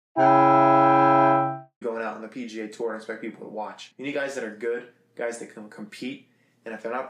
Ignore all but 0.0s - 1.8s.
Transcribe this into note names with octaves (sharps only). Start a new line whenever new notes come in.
C#3 E4 E5 G5